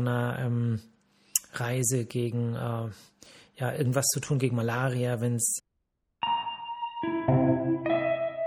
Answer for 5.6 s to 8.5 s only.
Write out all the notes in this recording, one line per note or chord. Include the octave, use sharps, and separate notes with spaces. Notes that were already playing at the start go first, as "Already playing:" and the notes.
A#5
E4
C3
D#5 E5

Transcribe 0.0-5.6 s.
einer ähm, Reise gegen äh, ja, irgendwas zu tun gegen Malaria, wenn es